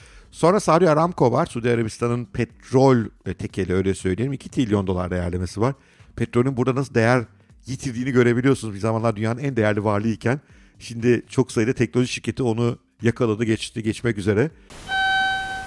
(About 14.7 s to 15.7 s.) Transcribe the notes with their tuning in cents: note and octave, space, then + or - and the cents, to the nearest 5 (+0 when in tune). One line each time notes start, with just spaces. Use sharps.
G5 -35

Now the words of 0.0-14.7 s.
Sonra Saudi Aramco var. Suudi Arabistan'ın petrol e, tekeli öyle söyleyelim. 2 trilyon dolar değerlemesi var. Petrolün burada nasıl değer yitirdiğini görebiliyorsunuz. Bir zamanlar dünyanın en değerli varlığı iken şimdi çok sayıda teknoloji şirketi onu yakaladı geçti geçmek üzere.